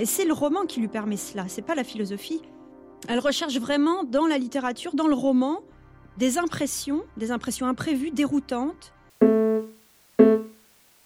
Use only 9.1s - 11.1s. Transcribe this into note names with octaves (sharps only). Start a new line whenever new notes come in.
A3
A3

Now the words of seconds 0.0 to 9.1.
Et c'est le roman qui lui permet cela, c'est pas la philosophie. Elle recherche vraiment dans la littérature, dans le roman, des impressions, des impressions imprévues, déroutantes,